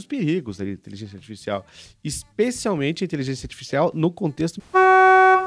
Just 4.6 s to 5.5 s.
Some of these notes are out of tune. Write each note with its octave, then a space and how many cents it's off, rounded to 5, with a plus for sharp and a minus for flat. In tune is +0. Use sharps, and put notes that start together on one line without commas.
F#4 +30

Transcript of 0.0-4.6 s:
os perigos da inteligência artificial, especialmente a inteligência artificial no contexto